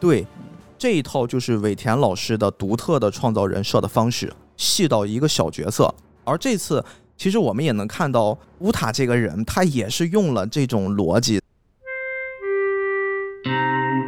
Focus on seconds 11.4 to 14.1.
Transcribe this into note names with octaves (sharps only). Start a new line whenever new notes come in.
C5
G4
C3 D#4